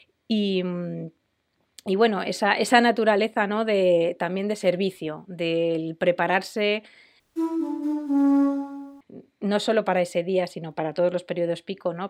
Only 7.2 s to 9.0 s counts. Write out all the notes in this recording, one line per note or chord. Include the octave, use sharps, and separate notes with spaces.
E4
D4
D4
C#4